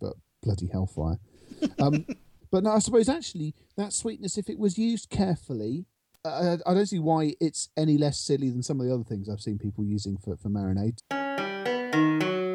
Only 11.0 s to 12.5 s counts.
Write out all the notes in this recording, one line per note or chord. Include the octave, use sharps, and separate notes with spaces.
C#4
G3
B3
D#3
F#3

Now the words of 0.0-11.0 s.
But bloody hellfire. Um, but no, I suppose actually that sweetness, if it was used carefully, uh, I don't see why it's any less silly than some of the other things I've seen people using for, for marinades.